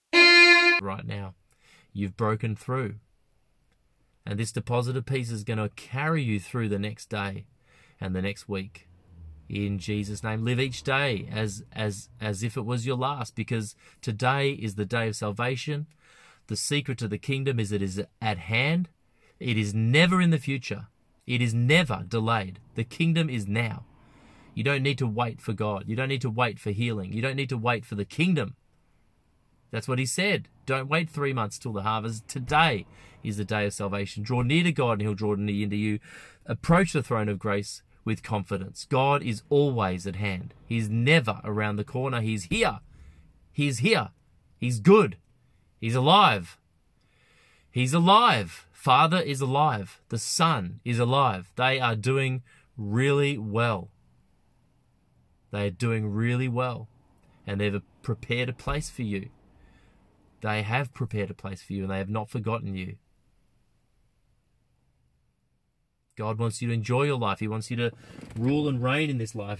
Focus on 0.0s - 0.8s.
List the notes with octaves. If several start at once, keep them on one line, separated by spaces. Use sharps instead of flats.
F4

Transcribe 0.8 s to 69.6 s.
right now. You've broken through. And this deposit of peace is going to carry you through the next day and the next week. In Jesus' name, live each day as as as if it was your last, because today is the day of salvation. The secret to the kingdom is it is at hand. It is never in the future. It is never delayed. The kingdom is now. You don't need to wait for God. You don't need to wait for healing. You don't need to wait for the kingdom. That's what he said. Don't wait three months till the harvest. Today is the day of salvation. Draw near to God and he'll draw near to you. Approach the throne of grace with confidence. God is always at hand. He's never around the corner. He's here. He's here. He's good. He's alive. He's alive. Father is alive. The Son is alive. They are doing really well. They are doing really well. And they've prepared a place for you. They have prepared a place for you and they have not forgotten you. God wants you to enjoy your life. He wants you to rule and reign in this life.